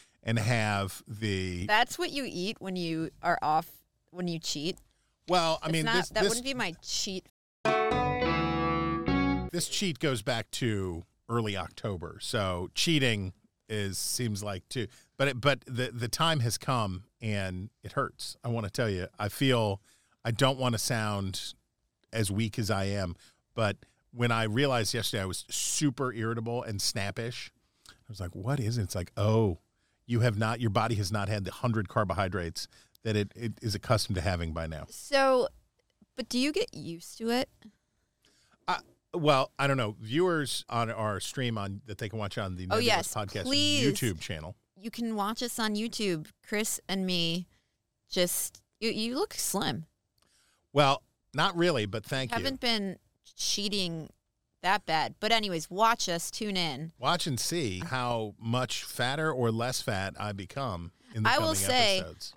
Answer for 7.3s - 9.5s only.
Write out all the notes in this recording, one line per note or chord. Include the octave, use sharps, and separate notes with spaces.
A3 F#4
F#1 B1 D3 B3
D2 E4 B4
C2 F#3 C#4